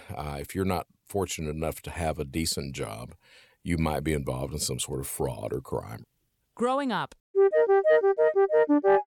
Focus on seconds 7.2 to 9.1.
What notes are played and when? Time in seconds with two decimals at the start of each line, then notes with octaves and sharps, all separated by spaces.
7.36 G4
7.51 A#4 D#5
7.68 G4
7.85 A#4 D#5
8.01 G4
8.17 A#4 D#5
8.34 G4
8.51 A#4 D#5
8.67 D4
8.84 G4 D5 G#5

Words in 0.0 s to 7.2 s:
Uh, if you're not fortunate enough to have a decent job, you might be involved in some sort of fraud or crime. Growing up,